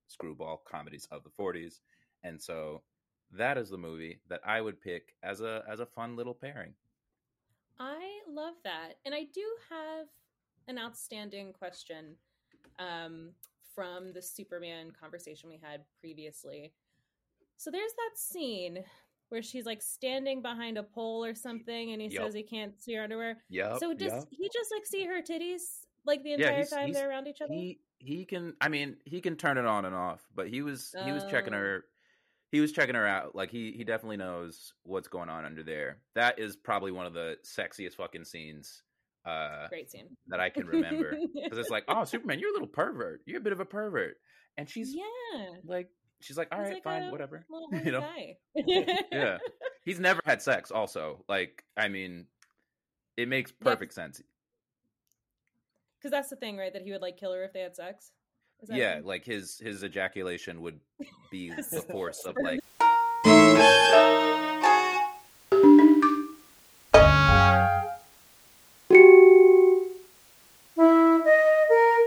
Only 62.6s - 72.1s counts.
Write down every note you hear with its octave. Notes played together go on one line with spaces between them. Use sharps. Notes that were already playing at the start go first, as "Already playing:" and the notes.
A#4
A2 E3 A#3 D#4 C#5 E5 C6
A#4 C#5 G#5 A5 G6
D#4 E5
F#4 G#4 G#5 A5
G4
D4
D#4
D6
D2 G2 C#4 D#5
F#2 G#4 F5 G5
F#4 G4 C#7
E4
D#5
A#4